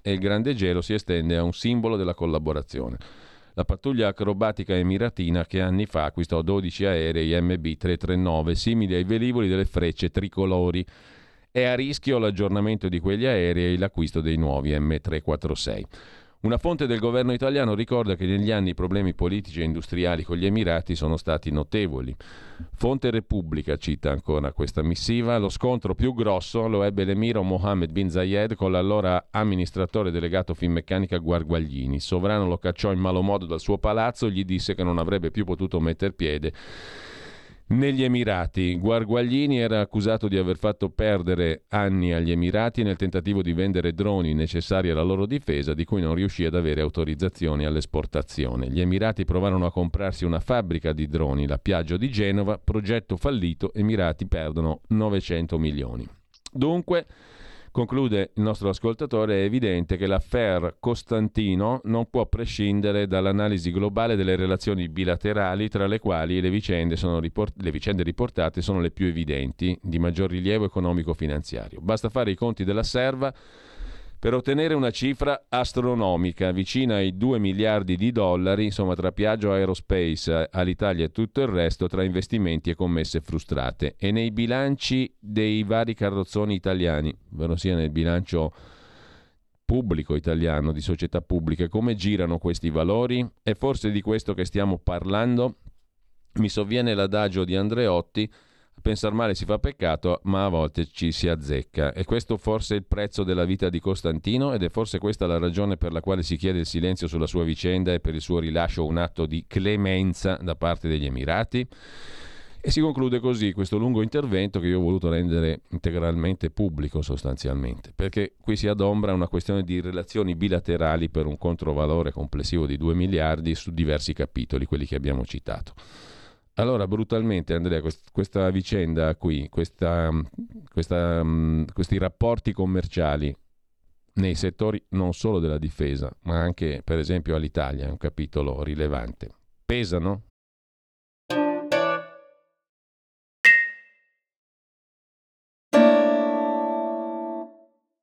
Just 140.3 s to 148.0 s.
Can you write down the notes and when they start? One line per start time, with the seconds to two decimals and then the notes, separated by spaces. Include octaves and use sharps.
141.30 F3 D4
141.72 E3 D4 C#5 D5
143.45 A#6 C7 E7
145.73 A3 A#3 D4 E4 C#5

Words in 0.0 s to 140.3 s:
e il grande gelo si estende a un simbolo della collaborazione. La pattuglia acrobatica emiratina che anni fa acquistò 12 aerei MB339 simili ai velivoli delle frecce tricolori. È a rischio l'aggiornamento di quegli aerei e l'acquisto dei nuovi M346. Una fonte del governo italiano ricorda che negli anni i problemi politici e industriali con gli Emirati sono stati notevoli. Fonte Repubblica cita ancora questa missiva, lo scontro più grosso lo ebbe l'emiro Mohammed bin Zayed con l'allora amministratore delegato Finmeccanica Guarguaglini. Sovrano lo cacciò in malo modo dal suo palazzo, gli disse che non avrebbe più potuto metter piede negli Emirati. Guarguaglini era accusato di aver fatto perdere anni agli Emirati nel tentativo di vendere droni necessari alla loro difesa, di cui non riuscì ad avere autorizzazioni all'esportazione. Gli Emirati provarono a comprarsi una fabbrica di droni, la Piaggio di Genova, progetto fallito, Emirati perdono 900 milioni. Dunque, Conclude il nostro ascoltatore, è evidente che l'affair Costantino non può prescindere dall'analisi globale delle relazioni bilaterali tra le quali le vicende, riport- le vicende riportate sono le più evidenti, di maggior rilievo economico-finanziario. Basta fare i conti della serva per ottenere una cifra astronomica, vicina ai 2 miliardi di dollari, insomma tra Piaggio Aerospace, all'Italia e tutto il resto, tra investimenti e commesse frustrate. E nei bilanci dei vari carrozzoni italiani, ovvero sia nel bilancio pubblico italiano, di società pubbliche, come girano questi valori? È forse di questo che stiamo parlando? Mi sovviene l'adagio di Andreotti, Pensar male si fa peccato, ma a volte ci si azzecca. E questo forse è il prezzo della vita di Costantino ed è forse questa la ragione per la quale si chiede il silenzio sulla sua vicenda e per il suo rilascio un atto di clemenza da parte degli Emirati? E si conclude così questo lungo intervento che io ho voluto rendere integralmente pubblico sostanzialmente, perché qui si adombra una questione di relazioni bilaterali per un controvalore complessivo di 2 miliardi su diversi capitoli, quelli che abbiamo citato. Allora, brutalmente, Andrea, quest- questa vicenda qui, questa, questa, questi rapporti commerciali nei settori non solo della difesa, ma anche, per esempio, all'Italia, è un capitolo rilevante, pesano